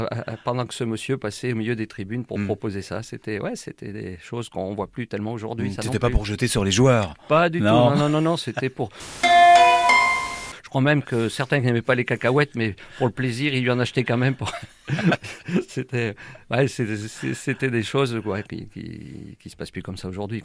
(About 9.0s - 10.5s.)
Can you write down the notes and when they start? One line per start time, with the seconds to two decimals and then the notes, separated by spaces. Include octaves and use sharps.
9.23 F4
9.55 B4
9.89 C6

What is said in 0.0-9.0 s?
pendant que ce monsieur passait au milieu des tribunes pour hmm. proposer ça. C'était ouais, c'était des choses qu'on voit plus tellement aujourd'hui. C'était pas pour jeter sur les joueurs. Pas du tout. Non, non, non, non. C'était pour.